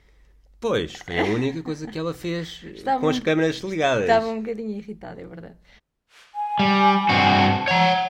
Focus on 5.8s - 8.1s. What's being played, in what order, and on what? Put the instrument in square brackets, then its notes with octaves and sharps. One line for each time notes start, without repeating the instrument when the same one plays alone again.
[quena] G#5
[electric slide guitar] G3
G2 C4 F#4
[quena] A5
[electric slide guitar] C#5 A#5 [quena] F#5